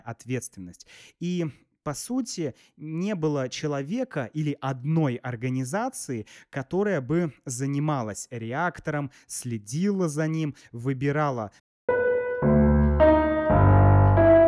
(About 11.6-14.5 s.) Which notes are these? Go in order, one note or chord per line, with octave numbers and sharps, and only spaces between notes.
B4
D2
D#4
G1
E4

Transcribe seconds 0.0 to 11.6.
ответственность. И по сути, не было человека или одной организации, которая бы занималась реактором, следила за ним, выбирала,